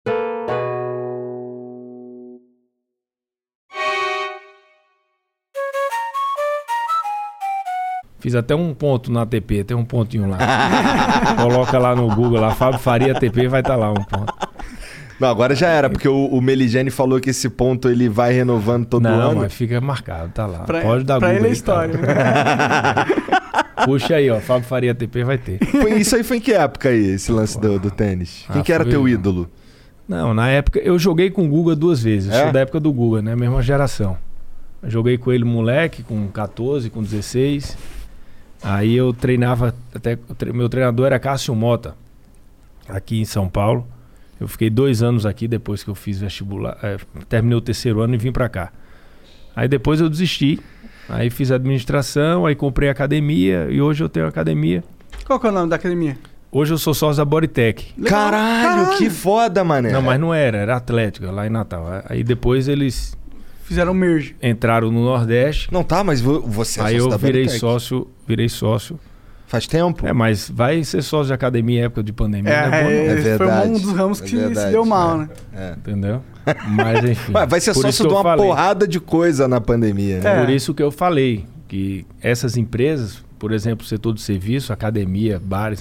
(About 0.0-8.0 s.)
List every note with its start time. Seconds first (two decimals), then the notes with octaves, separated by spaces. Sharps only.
0.06 A#3 A4 B4
0.48 B2 F#4 G#4 B4
3.74 F#4 G4 D#5 C#6
5.56 C#5
5.73 C#5
5.91 A#5
6.14 C#6
6.37 D5
6.69 A#5
6.88 E6
7.04 G#5
7.41 G5
7.66 F#5